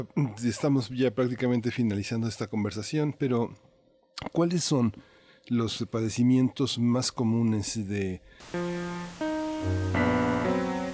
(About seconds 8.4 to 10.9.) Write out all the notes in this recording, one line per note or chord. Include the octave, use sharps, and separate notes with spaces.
F3
D#4
F#2
A#1 B3 D4 B6
F#3 C4